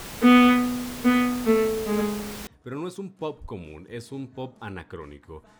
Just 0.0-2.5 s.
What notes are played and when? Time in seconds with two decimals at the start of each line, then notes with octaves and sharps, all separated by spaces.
0.23 B3
1.05 B3
1.46 A3
1.87 G#3